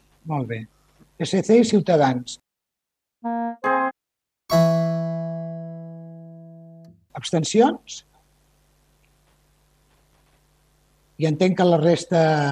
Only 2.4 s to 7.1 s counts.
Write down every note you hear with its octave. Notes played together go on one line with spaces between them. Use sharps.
A#3
C4 G#4 C5
E3 E5 C#6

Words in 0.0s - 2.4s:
Molt bé. PSC i Ciutadans.